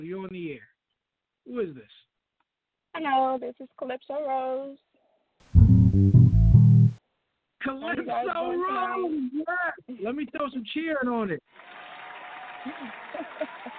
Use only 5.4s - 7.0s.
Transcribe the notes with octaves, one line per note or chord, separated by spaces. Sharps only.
G#1 F2 A2 A#3
E1 A2 F#3 C4
G2
G2 B2 E3
A1
A#2 D#3 G3